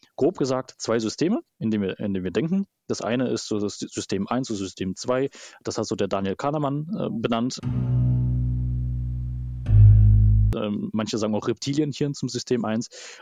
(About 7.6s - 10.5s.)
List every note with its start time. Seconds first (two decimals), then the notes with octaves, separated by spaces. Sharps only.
7.63 B1
9.66 G#1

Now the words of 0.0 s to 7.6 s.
grob gesagt zwei Systeme, in denen wir, in denen wir denken. Das eine ist so das System 1 und System 2. Das hat so der Daniel Kahnemann äh, benannt.